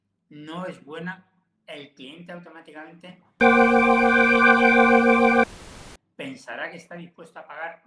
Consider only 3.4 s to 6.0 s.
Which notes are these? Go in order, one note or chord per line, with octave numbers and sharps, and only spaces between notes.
A#3 C5 F#5 G5 D6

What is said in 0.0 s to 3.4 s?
no es buena, el cliente automáticamente